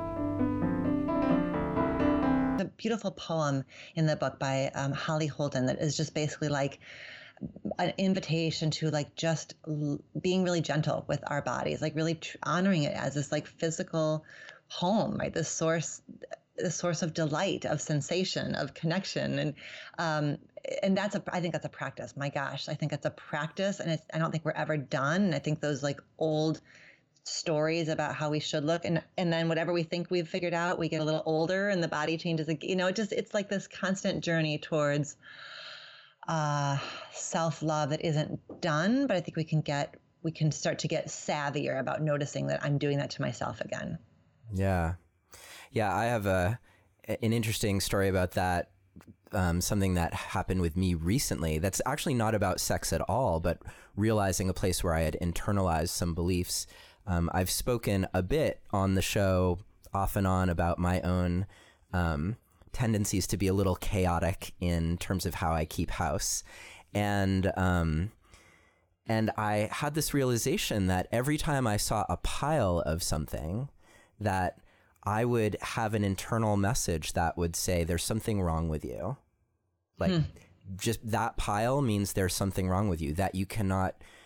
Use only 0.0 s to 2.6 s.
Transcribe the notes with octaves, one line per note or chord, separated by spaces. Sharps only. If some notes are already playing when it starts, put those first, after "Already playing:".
Already playing: G1 E3 E4
G1 D4
D3 B3
F3 C4
C3 D4
C3 E4
D4
C4
F3 D4
D2
C2 E4
C2 D4
E3 C4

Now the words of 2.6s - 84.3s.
a beautiful poem in the book by um, Holly Holden that is just basically like an invitation to like just l- being really gentle with our bodies like really tr- honoring it as this like physical home right? This source a source of delight, of sensation, of connection, and um, and that's a I think that's a practice. My gosh, I think that's a practice, and it's, I don't think we're ever done. And I think those like old stories about how we should look and and then whatever we think we've figured out we get a little older and the body changes you know it just it's like this constant journey towards uh, self-love that isn't done but i think we can get we can start to get savvier about noticing that i'm doing that to myself again yeah yeah, I have a an interesting story about that. Um, something that happened with me recently that's actually not about sex at all, but realizing a place where I had internalized some beliefs. Um, I've spoken a bit on the show off and on about my own um, tendencies to be a little chaotic in terms of how I keep house. And, um, and I had this realization that every time I saw a pile of something that I would have an internal message that would say, there's something wrong with you. Like, hmm. just that pile means there's something wrong with you, that you cannot